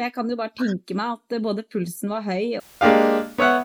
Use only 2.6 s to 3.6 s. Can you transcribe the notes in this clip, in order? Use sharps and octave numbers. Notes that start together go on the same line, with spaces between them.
G#3 A#3 D4 G4 F5
B3 C#5 E5 F#5